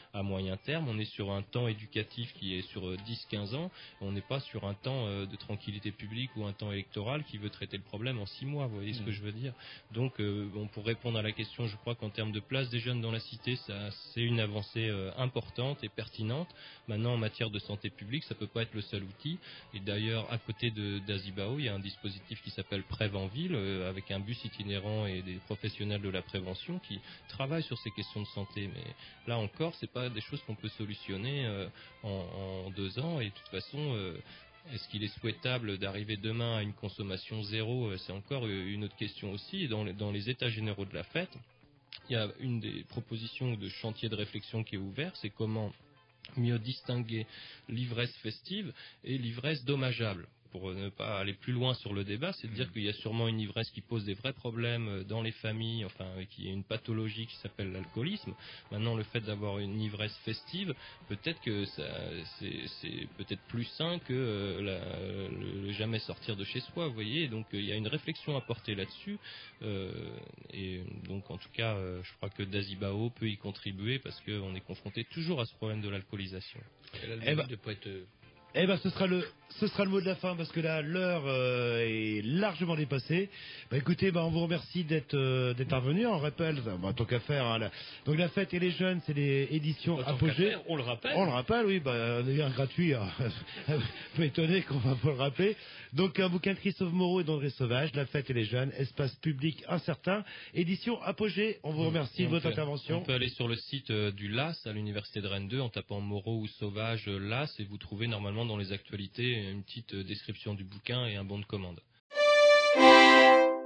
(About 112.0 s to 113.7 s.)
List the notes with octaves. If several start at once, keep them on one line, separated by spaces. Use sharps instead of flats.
D5
C4 E4 G4 C5